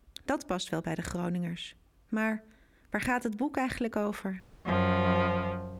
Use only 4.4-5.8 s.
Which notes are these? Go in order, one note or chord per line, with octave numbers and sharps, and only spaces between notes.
F#2 F3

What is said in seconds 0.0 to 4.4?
Dat past wel bij de Groningers. Maar waar gaat het boek eigenlijk over?